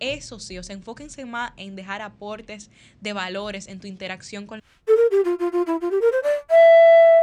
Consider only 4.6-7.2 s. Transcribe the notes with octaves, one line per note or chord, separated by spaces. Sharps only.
A4
A#4
G4
F4
F4
F4
E4
F4
G4
A#4
C5
D5
E5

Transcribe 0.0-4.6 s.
Eso sí, o sea, enfóquense más en dejar aportes de valores en tu interacción con